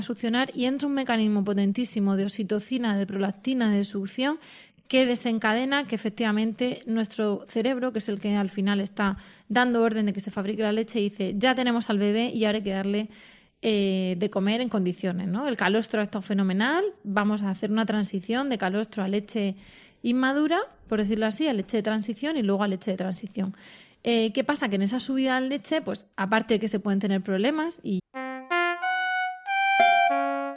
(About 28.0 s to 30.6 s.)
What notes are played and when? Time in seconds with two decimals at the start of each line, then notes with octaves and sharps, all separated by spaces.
28.15 C4
28.51 F4
28.82 F#5
29.48 G5
29.80 F5
30.10 C#4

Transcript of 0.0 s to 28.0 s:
succionar y entra un mecanismo potentísimo de oxitocina, de prolactina, de succión, que desencadena que efectivamente nuestro cerebro, que es el que al final está dando orden de que se fabrique la leche, dice, ya tenemos al bebé y ahora hay que darle eh, de comer en condiciones. ¿no? El calostro ha estado fenomenal, vamos a hacer una transición de calostro a leche inmadura, por decirlo así, a leche de transición y luego a leche de transición. Eh, ¿Qué pasa? Que en esa subida de leche, pues aparte de que se pueden tener problemas, y